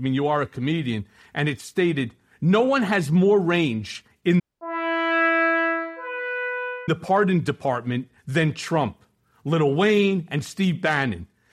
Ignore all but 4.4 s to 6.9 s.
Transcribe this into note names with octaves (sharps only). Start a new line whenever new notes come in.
E4
B4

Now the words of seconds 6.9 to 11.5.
the pardon department than Trump, Lil Wayne, and Steve Bannon.